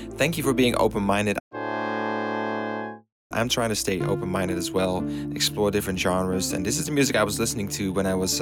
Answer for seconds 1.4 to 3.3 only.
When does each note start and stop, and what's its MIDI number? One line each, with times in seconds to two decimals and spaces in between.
1.54 2.95 45
1.54 2.95 57
1.54 2.95 62
1.54 2.95 66
1.54 2.95 72
1.54 2.95 80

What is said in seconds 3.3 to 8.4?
I'm trying to stay open-minded as well, explore different genres, and this is the music I was listening to when I was